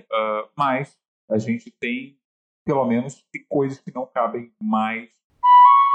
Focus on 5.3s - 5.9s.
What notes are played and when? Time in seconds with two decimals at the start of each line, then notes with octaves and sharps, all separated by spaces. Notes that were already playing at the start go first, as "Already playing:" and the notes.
5.43 B5
5.65 C#6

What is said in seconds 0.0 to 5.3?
Uh, mas a gente tem, pelo menos, tem coisas que não cabem mais.